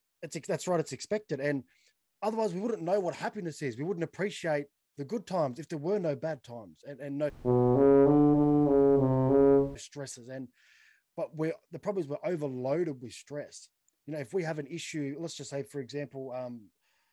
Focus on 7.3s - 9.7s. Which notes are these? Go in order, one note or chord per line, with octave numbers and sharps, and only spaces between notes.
B2
C#3
D3
D3
C#3
C3
C#3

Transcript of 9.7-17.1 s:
stresses. And but we're the problem is we're overloaded with stress. You know, if we have an issue, let's just say, for example, um,